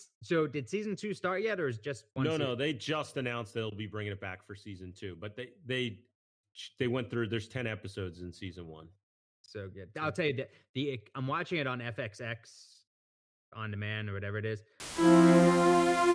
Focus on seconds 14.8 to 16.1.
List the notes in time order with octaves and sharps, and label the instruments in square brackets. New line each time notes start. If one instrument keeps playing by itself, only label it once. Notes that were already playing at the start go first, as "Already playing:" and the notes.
[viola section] F3 C4 E4
F4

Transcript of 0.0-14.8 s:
so did season two start yet or is just one no season? no they just announced they'll be bringing it back for season two but they they they went through there's 10 episodes in season one. So good. I'll tell you that the i'm watching it on fxx on demand or whatever it is